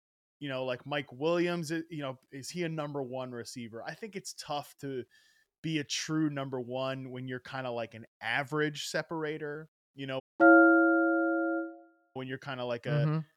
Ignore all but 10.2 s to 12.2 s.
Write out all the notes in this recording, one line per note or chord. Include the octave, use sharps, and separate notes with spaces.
E4 C#5 F5 F6